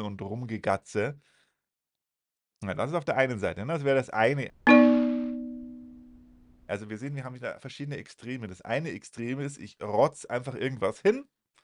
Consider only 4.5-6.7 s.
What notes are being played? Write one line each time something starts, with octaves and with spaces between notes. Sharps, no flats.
B3 D#4 D5